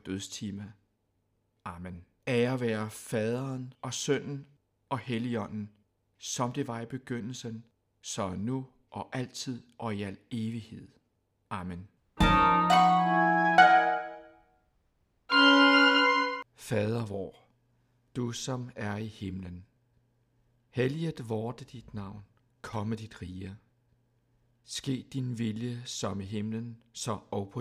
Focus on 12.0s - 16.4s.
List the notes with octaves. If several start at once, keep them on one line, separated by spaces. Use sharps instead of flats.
F3 C#4 D#4 A#4 A5
F#5 B5 C#6
E4 G#5
A#4 D#5 F#5
C#4 B4 C6 F6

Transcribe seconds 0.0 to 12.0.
dødstime. Amen. Ære være faderen og sønnen og helligånden, som det var i begyndelsen, så nu og altid og i al evighed. Amen.